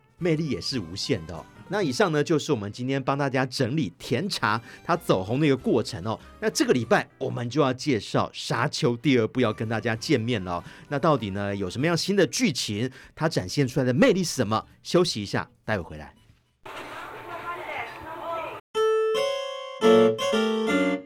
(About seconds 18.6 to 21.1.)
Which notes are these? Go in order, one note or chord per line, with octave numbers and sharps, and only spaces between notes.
A4
C5 C#5 F#5
A#2 F#3 A#3 E4 A4
C5 C#5 F#5
A3 G4 A#4
F#2 D4 F5